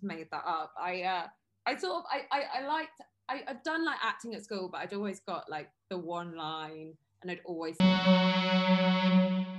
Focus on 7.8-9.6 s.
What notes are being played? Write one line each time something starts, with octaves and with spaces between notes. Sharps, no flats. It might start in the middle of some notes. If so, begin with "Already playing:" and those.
Already playing: F#3